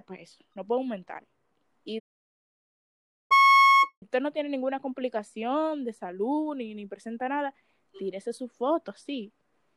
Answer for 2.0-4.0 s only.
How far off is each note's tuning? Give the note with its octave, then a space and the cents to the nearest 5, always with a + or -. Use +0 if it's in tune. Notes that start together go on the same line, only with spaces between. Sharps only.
C#6 -20